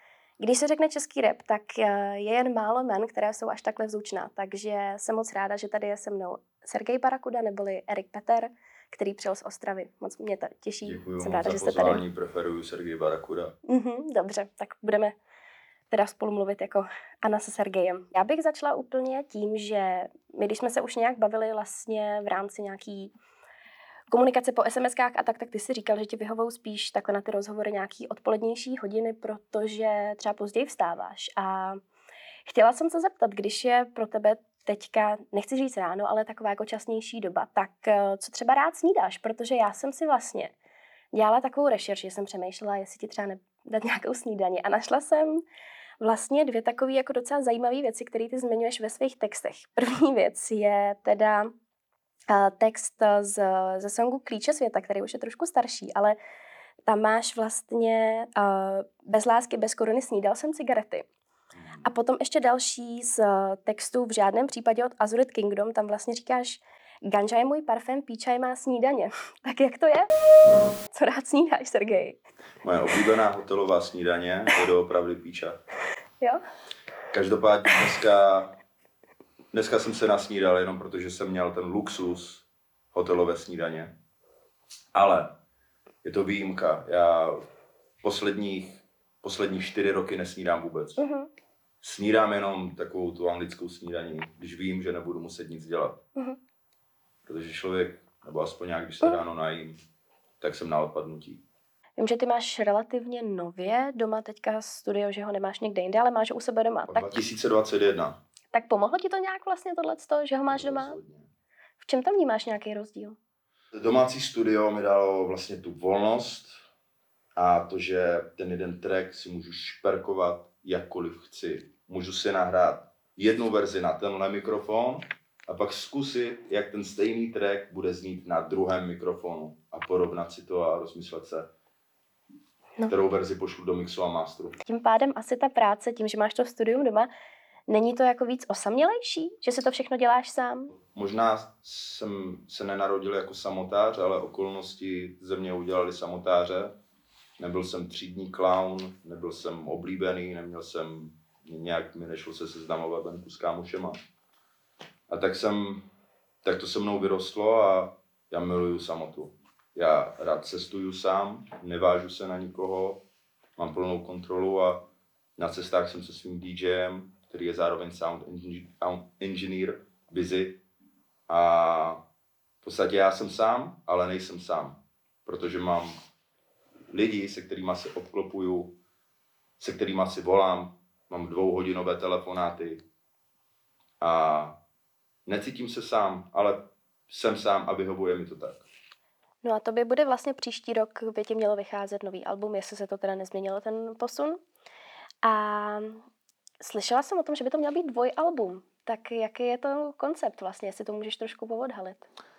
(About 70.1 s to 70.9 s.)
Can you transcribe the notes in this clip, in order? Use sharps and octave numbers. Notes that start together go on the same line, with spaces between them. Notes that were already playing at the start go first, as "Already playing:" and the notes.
Already playing: D#5
C2 A#2 G#3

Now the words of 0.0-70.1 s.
když se řekne český rap, tak eh, je jen málo men, které jsou až takhle vzůčná. Takže jsem moc ráda, že tady je se mnou Sergej Barakuda neboli Erik Peter, který přijel z Ostravy. Moc mě to těší. Děkuji jsem moc ráda, za že jste tady. preferuju Sergej Barakuda. Mhm, dobře, tak budeme teda spolu mluvit jako Anna se Sergejem. Já bych začala úplně tím, že my, když jsme se už nějak bavili vlastně v rámci nějaký komunikace po SMSkách a tak, tak ty si říkal, že ti vyhovou spíš takhle na ty rozhovory nějaký odpolednější hodiny, protože třeba později vstáváš. A chtěla jsem se zeptat, když je pro tebe teďka, nechci říct ráno, ale taková jako časnější doba, tak eh, co třeba rád snídáš? Protože já jsem si vlastně dělala takovou rešerši, že jsem přemýšlela, jestli ti třeba ne- dát nějakou snídaní a našla jsem vlastně dvě takové jako docela zajímavé věci, které ty zmiňuješ ve svých textech. První věc je teda eh, text z, ze songu Klíče světa, který už je trošku starší, ale tam máš vlastně uh, bez lásky, bez koruny snídal jsem cigarety. A potom ještě další z eh, textu v žádném případě od Azurit Kingdom, tam vlastně říkáš, Ganja je můj parfém, píča je má snídaně. tak jak to je?